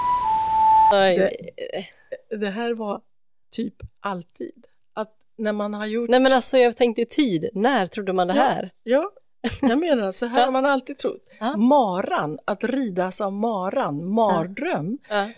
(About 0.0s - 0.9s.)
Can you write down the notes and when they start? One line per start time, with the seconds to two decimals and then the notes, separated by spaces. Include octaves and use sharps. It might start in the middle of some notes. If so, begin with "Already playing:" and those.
Already playing: B5
0.23 A5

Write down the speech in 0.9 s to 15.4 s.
Det, det här var typ alltid. Att när man har gjort... Nej men alltså jag tänkte i tid, när trodde man det här? Ja, jag menar, så här har man alltid trott. Ja. Maran, att ridas av maran, mardröm, ja.